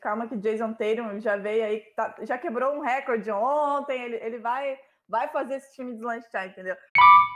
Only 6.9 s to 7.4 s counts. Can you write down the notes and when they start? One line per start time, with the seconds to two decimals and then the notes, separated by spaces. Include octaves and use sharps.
6.95 C#7
6.98 B5
7.01 D6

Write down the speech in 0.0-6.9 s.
Calma que Jason Tatum já veio aí, tá, já quebrou um recorde ontem. Ele, ele vai, vai fazer esse time deslanchar, entendeu?